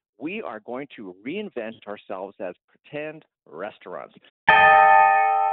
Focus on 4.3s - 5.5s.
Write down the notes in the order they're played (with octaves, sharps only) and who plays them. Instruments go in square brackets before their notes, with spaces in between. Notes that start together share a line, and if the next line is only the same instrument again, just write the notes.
[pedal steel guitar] A4 D#5 G5 A5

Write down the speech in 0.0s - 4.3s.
we are going to reinvent ourselves as pretend restaurants.